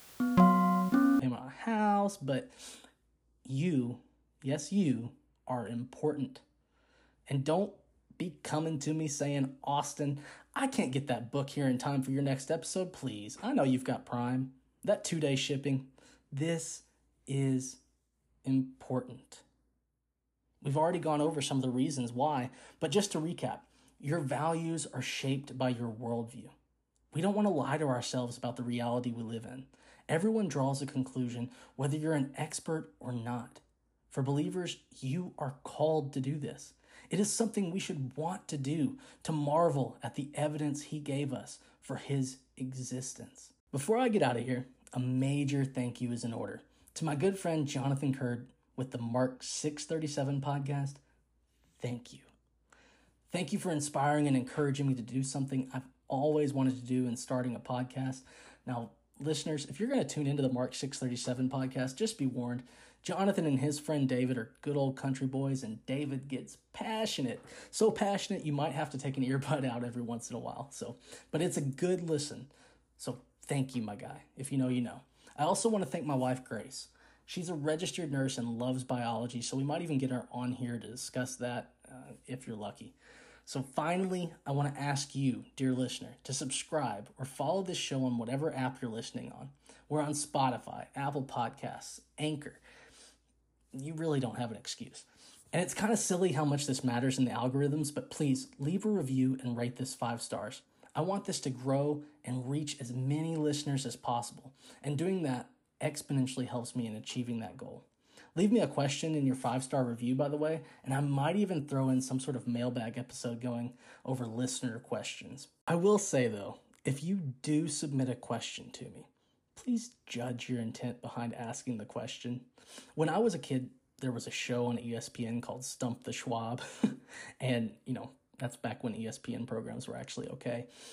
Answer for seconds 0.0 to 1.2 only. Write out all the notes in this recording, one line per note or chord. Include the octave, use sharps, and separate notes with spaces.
B3
F#3 F5 C6
B3 C#4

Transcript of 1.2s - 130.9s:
payment on a house, but you, yes, you are important. And don't be coming to me saying, Austin, I can't get that book here in time for your next episode, please. I know you've got Prime, that two day shipping. This is important. We've already gone over some of the reasons why, but just to recap, your values are shaped by your worldview. We don't want to lie to ourselves about the reality we live in. Everyone draws a conclusion, whether you're an expert or not. For believers, you are called to do this. It is something we should want to do, to marvel at the evidence He gave us for His existence. Before I get out of here, a major thank you is in order. To my good friend Jonathan Kurd with the Mark 637 podcast, thank you. Thank you for inspiring and encouraging me to do something I've always wanted to do in starting a podcast. Now, listeners, if you're going to tune into the Mark 637 podcast, just be warned. Jonathan and his friend David are good old country boys, and David gets passionate. So passionate, you might have to take an earbud out every once in a while. So, but it's a good listen. So, thank you, my guy. If you know, you know. I also want to thank my wife, Grace. She's a registered nurse and loves biology, so we might even get her on here to discuss that uh, if you're lucky. So, finally, I want to ask you, dear listener, to subscribe or follow this show on whatever app you're listening on. We're on Spotify, Apple Podcasts, Anchor. You really don't have an excuse. And it's kind of silly how much this matters in the algorithms, but please leave a review and rate this five stars. I want this to grow and reach as many listeners as possible. And doing that exponentially helps me in achieving that goal. Leave me a question in your five star review, by the way, and I might even throw in some sort of mailbag episode going over listener questions. I will say, though, if you do submit a question to me, please judge your intent behind asking the question. When I was a kid, there was a show on ESPN called Stump the Schwab, and, you know, that's back when ESPN programs were actually okay.